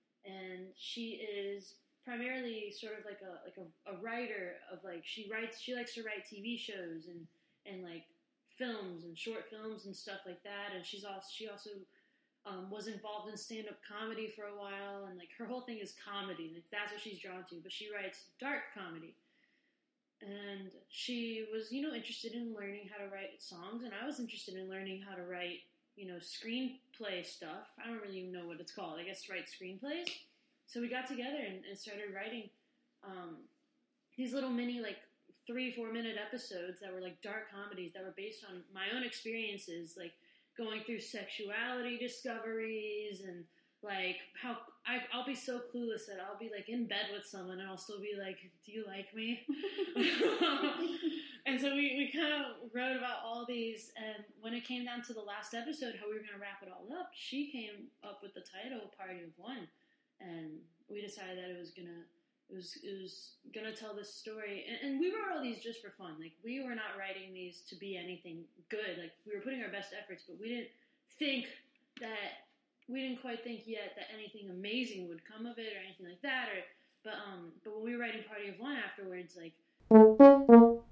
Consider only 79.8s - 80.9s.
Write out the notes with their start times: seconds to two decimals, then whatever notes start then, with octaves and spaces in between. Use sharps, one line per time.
79.91 A3
80.20 C#4
80.49 A#3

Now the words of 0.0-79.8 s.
and she is primarily sort of like a like a, a writer of like she writes she likes to write TV shows and and like films and short films and stuff like that. And she's also she also um, was involved in stand up comedy for a while, and like her whole thing is comedy. Like that's what she's drawn to. But she writes dark comedy, and she was you know interested in learning how to write songs, and I was interested in learning how to write you know screenplay stuff. I don't really know what it's called. I guess write screenplays. So we got together and, and started writing um, these little mini like three four minute episodes that were like dark comedies that were based on my own experiences like going through sexuality discoveries and like how I, I'll be so clueless that I'll be like in bed with someone and I'll still be like, "Do you like me?" and so we, we kind of wrote about all these. And when it came down to the last episode, how we were going to wrap it all up, she came up with the title "Party of One," and we decided that it was gonna it was it was gonna tell this story. And, and we wrote all these just for fun. Like we were not writing these to be anything good. Like we were putting our best efforts, but we didn't think that we didn't quite think yet that anything amazing would come of it or anything like that. Or but um but when we were writing Party of One afterwards, like